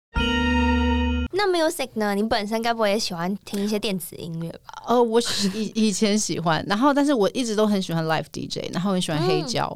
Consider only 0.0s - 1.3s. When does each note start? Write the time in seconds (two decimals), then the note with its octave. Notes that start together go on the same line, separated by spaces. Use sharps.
0.16 D2 B3 A#4 A#5 F6 D#7 F#7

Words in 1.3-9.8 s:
那 music 呢？你本身该不会也喜欢听一些电子音乐吧？呃，我 以以前喜欢，然后但是我一直都很喜欢 live DJ，然后很喜欢黑胶。